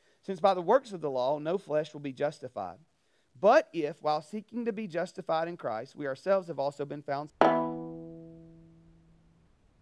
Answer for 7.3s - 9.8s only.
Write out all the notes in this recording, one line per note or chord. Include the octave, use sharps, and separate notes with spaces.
E3 B3